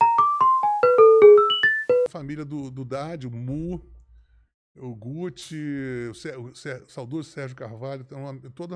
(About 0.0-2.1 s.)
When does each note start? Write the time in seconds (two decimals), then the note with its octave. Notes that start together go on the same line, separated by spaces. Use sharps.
0.01 A#5
0.18 D6
0.41 C6
0.63 G#5
0.83 B4
0.98 A4
1.22 G#4
1.38 E6
1.50 F#7
1.63 A6
1.89 B4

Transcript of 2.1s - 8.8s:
família do, do Dade, o Mu, o Gucci, o, Sé- o o saudoso Sérgio Carvalho, toda